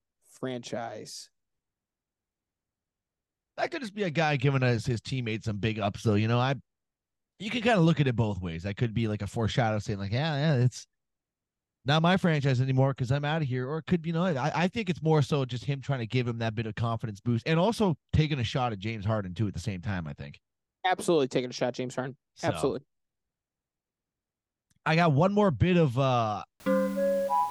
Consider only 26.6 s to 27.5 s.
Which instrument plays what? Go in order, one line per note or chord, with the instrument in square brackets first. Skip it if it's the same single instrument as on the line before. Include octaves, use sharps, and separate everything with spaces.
[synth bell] G3 C#4 [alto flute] C5
[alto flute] C#5
[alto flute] G#5 [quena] B5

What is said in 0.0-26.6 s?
franchise. That could just be a guy giving us his teammates some big ups, though. You know, I you can kind of look at it both ways. That could be like a foreshadow saying, like, yeah, yeah, it's not my franchise anymore because I'm out of here. Or it could be, know, I, I think it's more so just him trying to give him that bit of confidence boost and also taking a shot at James Harden too at the same time, I think. Absolutely taking a shot, James Harden. So, Absolutely. I got one more bit of uh,